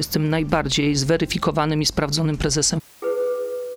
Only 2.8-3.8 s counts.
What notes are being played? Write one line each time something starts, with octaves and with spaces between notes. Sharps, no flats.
G#4 B4